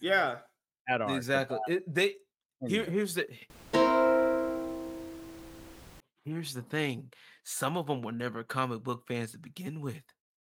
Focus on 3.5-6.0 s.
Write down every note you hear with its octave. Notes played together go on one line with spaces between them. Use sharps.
C4 E4 A#4 C#5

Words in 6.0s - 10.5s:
here's the thing. Some of them were never comic book fans to begin with.